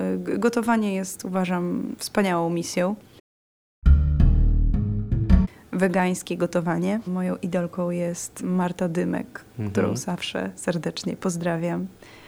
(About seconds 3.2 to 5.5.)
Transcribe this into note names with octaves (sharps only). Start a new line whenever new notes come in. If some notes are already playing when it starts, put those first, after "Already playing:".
D2
D#1
G#2
A2
F#3 A3